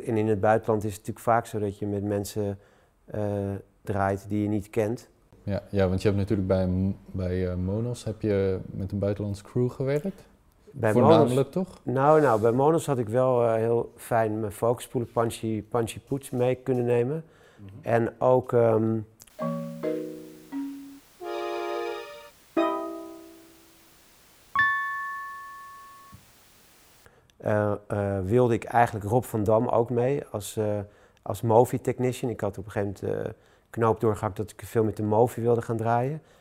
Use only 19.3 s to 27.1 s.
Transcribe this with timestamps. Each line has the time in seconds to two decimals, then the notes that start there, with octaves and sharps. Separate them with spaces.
19.39 E3 A#3 D#5
19.83 D#4 F#4 A#4 B4 D#5
20.52 C#4
21.21 F4 G#4 A#4 D5 D#6
22.57 E4 G4 D#5 D#6
24.55 C#6 A6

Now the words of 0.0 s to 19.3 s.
En in het buitenland is het natuurlijk vaak zo dat je met mensen draait die je niet kent. Ja, ja, want je hebt natuurlijk bij, bij eh, Monos heb je met een buitenlandse crew gewerkt. Bij Voornamelijk Monos- toch? Nou, nou, bij Monos had ik wel eh, heel fijn mijn focuspoelen Panchi, Panchi Poets mee kunnen nemen. En ook ehm,